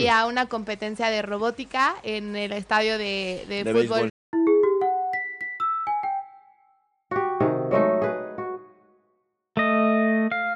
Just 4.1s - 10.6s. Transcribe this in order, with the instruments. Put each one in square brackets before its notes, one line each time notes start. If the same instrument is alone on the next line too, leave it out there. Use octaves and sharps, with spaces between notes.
[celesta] E4
G#4
G4
F#5
B6
B6
E6
G#5
G5
[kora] F#4 G4
C3 D#3 G#4
F#3 G#3 A3 D#4
G#4 B4
F#4
[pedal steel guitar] A3 D#5
F5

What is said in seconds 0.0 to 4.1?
Y a una competencia de robótica en el estadio de, de de fútbol béisbol.